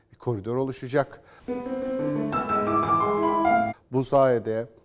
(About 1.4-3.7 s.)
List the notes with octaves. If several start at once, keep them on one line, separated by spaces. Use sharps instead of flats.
B3
C4
C4
D3
A3
B3 E6
G#2 E6
E4 D6
E3 D6
G#3 C6
E4
B5
E4
F5
A2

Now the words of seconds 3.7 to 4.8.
Bu sayede